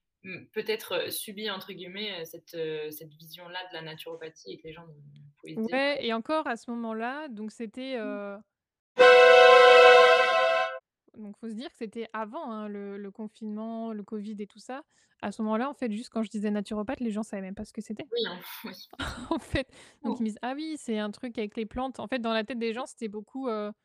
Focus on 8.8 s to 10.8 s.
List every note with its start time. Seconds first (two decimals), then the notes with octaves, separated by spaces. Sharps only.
8.99 B4 C5 E5 F#5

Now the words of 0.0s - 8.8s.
peut-être euh, subi entre guillemets cette, cette vision-là de la naturopathie et que les gens Ouais, et encore à ce moment-là, donc c'était mmh.